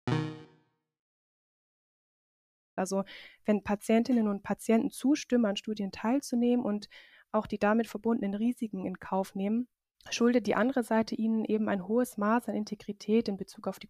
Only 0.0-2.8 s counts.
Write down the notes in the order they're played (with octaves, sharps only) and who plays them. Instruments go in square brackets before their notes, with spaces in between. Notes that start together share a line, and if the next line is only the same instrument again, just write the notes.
[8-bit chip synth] B2 D#3